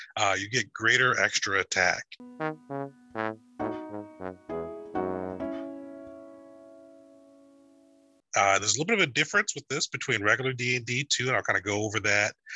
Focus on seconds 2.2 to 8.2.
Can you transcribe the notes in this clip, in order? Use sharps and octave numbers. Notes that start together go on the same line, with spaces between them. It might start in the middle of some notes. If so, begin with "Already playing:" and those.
Already playing: B3
D#3
C#3
A2
A2 D#4 F#4
G#2
F#2
E2 E4 G#4
F#2 D#4 F#4
C#4 E4